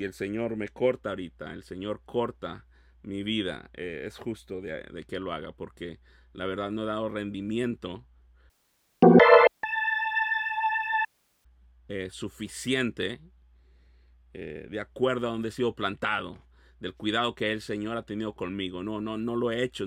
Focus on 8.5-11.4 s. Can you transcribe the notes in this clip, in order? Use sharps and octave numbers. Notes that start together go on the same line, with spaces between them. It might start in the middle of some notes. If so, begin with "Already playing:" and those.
F3 A#3 B3 F#4 G4
A#4 B4 D5 E5 A5 C6
A5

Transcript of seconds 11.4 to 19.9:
eh, suficiente eh, de acuerdo a donde he sido plantado del cuidado que el Señor ha tenido conmigo. No, no, no lo he hecho,